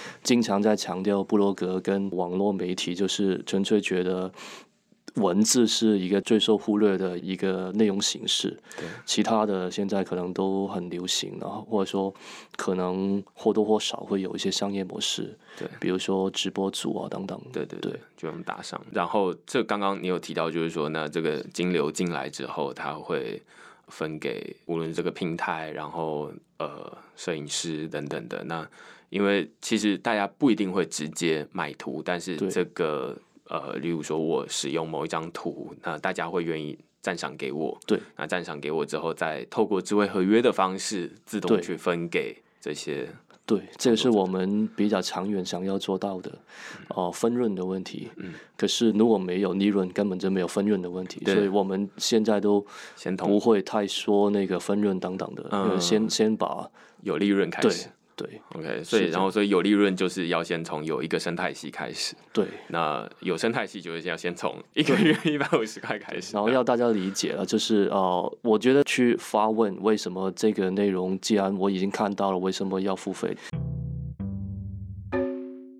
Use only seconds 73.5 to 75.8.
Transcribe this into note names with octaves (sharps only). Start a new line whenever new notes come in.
D2 C3 E3
D1 G2 G3
C4 F#4 C#5